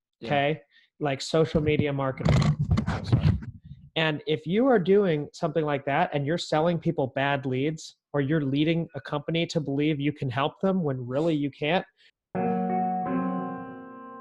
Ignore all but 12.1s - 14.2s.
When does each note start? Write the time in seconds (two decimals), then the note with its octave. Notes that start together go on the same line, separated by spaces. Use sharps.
12.35 F#3 A#3
12.70 F#4
13.06 F#3 C4